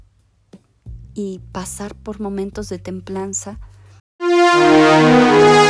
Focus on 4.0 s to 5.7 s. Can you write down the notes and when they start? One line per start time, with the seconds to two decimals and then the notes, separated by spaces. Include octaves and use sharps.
4.20 F4
4.52 D#3
4.97 B3
5.26 G#4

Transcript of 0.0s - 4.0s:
Y pasar por momentos de templanza